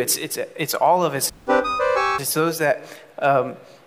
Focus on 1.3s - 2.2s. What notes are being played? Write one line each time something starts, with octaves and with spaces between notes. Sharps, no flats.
C4 D4 G4 B4
D#6
B4 C5 D5
G4 G#5 C#6 E6